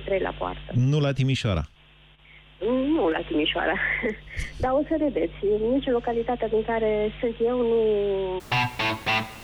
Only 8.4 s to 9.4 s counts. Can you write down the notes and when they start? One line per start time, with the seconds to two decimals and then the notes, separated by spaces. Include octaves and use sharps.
8.52 B2
8.80 A2
9.08 A2